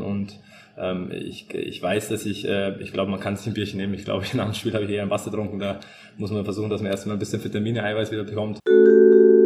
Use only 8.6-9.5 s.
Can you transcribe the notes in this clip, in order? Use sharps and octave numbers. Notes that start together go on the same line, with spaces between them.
A3 C#4 F#4 A4
G4
F#4
G4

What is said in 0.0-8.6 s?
und ähm, ich, ich weiß, dass ich, äh, ich glaube, man kann sich ein Bierchen nehmen. Ich glaube, nach dem Spiel habe ich eher ein Wasser getrunken. Da muss man versuchen, dass man erstmal ein bisschen Vitamine, Eiweiß wieder bekommt.